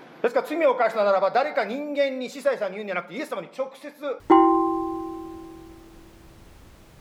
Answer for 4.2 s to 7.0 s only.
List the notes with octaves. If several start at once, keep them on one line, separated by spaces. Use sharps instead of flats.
E4 F#4 G5 C6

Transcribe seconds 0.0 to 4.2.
ですから罪を犯したならば誰か人間に司祭さんに言うんじゃなくてイエス様に直接